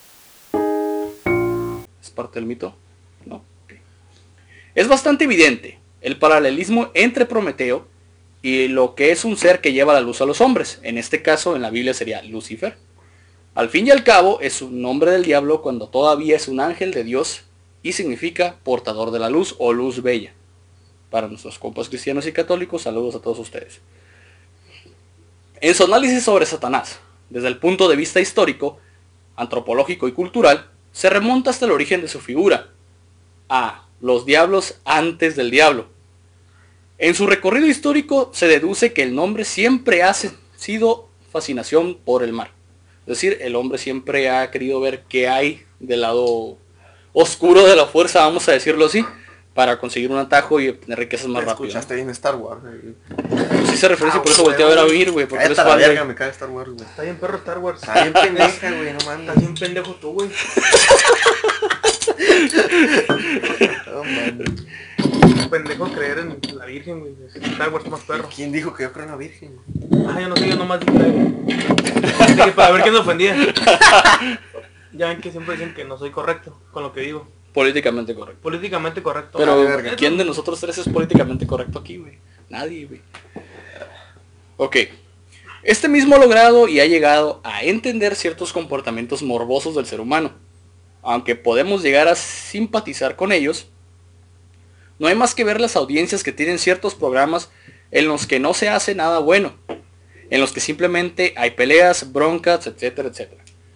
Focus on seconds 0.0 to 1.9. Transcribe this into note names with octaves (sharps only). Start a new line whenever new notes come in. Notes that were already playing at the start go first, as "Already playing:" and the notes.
D#4 G#4
A#1 F4 C#7